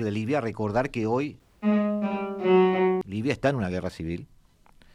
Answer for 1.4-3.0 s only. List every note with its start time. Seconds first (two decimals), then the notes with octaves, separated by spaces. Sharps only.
1.63 G#3
2.02 G3
2.41 F#3